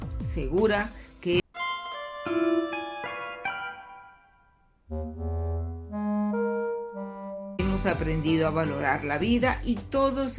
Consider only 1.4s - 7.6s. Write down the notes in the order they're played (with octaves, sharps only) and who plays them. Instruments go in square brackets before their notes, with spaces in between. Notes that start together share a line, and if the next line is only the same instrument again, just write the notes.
[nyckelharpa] F5 C6
D5
[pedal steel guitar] E4 F4
G#5
B4 F5 C#6
G5 B5 F6
[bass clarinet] D#2
E2
G#3
A#4
G3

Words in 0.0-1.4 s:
segura que